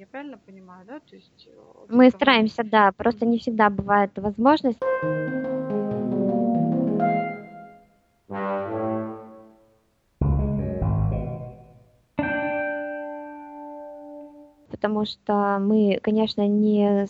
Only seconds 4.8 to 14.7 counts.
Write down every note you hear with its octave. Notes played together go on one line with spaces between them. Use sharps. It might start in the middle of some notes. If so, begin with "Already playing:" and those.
C5
D#3
C4
C4
G#3
B2
G3
A#3
E3
C4
G#3
F5
G2
A2
C#2
G#3
F#2
G#1
B2
D4 G5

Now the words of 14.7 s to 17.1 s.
потому что мы, конечно, не